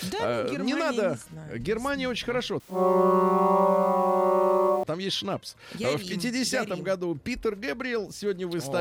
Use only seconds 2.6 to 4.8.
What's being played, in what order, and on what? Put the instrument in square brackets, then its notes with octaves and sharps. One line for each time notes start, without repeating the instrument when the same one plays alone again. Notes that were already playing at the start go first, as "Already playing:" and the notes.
[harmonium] F#3 G3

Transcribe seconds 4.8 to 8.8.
Там есть шнапс. Я А в Рим, 50-м я Рим. году Питер Гэбриэл. Сегодня вы